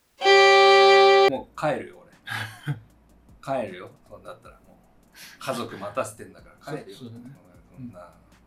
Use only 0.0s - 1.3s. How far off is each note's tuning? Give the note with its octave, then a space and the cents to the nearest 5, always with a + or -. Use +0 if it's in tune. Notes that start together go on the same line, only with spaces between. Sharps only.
G4 +0 C#5 +0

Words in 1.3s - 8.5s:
もう帰るよ、俺。帰るよ、そんだったらもう。家族待たせてんだから帰るよ。そうそうだねそんな、